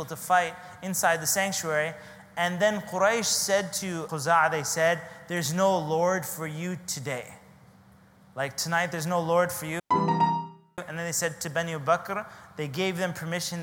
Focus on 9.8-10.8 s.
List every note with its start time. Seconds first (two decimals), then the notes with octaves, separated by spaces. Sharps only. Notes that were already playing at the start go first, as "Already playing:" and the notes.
9.91 C3 E3 G3 B5
10.08 A#5
10.20 A#5